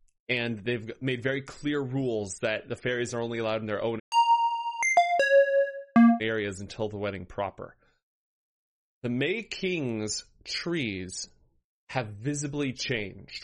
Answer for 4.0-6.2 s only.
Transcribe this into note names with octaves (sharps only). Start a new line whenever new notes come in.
A#5
C7
F5
C#5
A#3